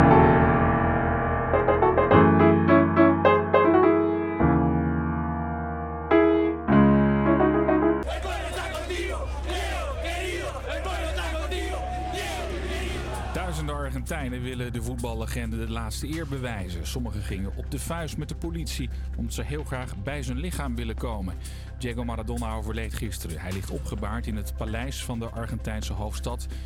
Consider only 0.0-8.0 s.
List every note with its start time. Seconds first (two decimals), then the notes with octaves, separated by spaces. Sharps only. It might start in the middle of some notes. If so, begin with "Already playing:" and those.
Already playing: E1 D#2 C#3 E3
0.11 F#4 A4
1.53 G#4 C5
1.68 G#4 C5
1.82 F#4 A4
1.97 G#4 C5
2.11 F#2 E3 A3 G#4 C5
2.39 E4 G#4
2.68 C#4 E4
2.96 C#4 E4
3.25 G#4 C5
3.53 G#4 C5
3.65 E4
3.74 F#4
3.83 E4 G#4
4.40 D#2 C#3 E3
6.11 E4 G#4
6.68 C#2 C#3 G#3
7.25 C#4 E4
7.40 D#4 F#4
7.54 E4 G#4
7.68 D#4 F#4
7.82 E4 G#4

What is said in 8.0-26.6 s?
contigo. Leo, Duizenden Argentijnen willen de voetballegende de laatste eer bewijzen. Sommigen gingen op de vuist met de politie omdat ze heel graag bij zijn lichaam willen komen. Diego Maradona overleed gisteren. Hij ligt opgebaard in het paleis van de Argentijnse hoofdstad.